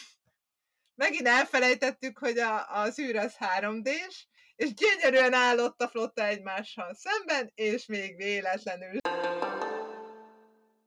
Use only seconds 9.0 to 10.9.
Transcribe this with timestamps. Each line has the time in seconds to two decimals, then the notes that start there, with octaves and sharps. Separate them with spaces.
9.05 F3
9.24 F3
9.42 G3
9.62 A3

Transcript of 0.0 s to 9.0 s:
Megint elfelejtettük, hogy a, az űr az 3D-s, és gyönyörűen állott a flotta egymással szemben, és még véletlenül